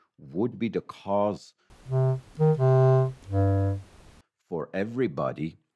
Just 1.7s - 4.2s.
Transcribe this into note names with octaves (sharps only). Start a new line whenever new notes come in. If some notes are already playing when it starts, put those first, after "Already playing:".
C3
D#3
C3
G2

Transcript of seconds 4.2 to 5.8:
for everybody,